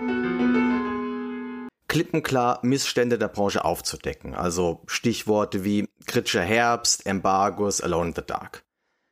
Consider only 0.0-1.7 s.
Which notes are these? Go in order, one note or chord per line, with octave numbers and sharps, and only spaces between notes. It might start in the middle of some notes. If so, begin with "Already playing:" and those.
Already playing: B3 A4
F#4
F3
B3
A4
G#3
G#4